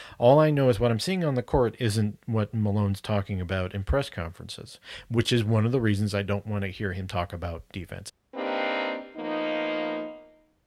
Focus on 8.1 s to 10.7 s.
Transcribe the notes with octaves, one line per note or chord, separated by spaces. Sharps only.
A#3 C4 D4 D#4 G4 B4
F3 A#3 B3 D#4